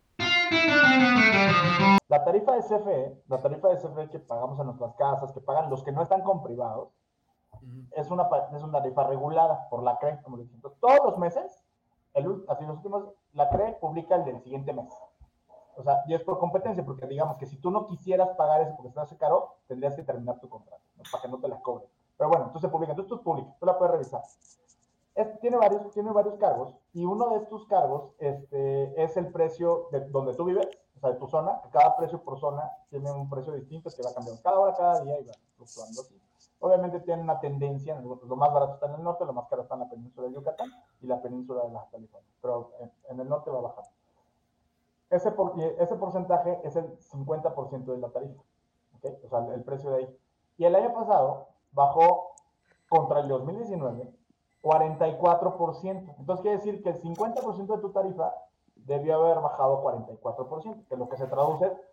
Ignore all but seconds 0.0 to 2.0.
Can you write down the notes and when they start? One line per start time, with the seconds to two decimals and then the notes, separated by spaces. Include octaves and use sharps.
0.20 F4
0.52 E4
0.68 D4
0.83 C4
1.00 B3
1.16 A3
1.32 G3
1.47 F3
1.64 F3
1.79 G3